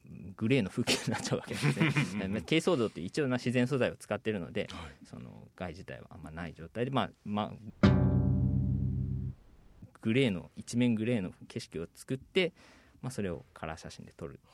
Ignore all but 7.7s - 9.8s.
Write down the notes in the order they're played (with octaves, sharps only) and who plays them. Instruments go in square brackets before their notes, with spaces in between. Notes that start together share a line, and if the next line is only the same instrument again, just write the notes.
[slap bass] C2 F#2 B2 G3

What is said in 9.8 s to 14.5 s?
グレーの一面グレーの景色を作って、まあ、それをカラー写真で撮る。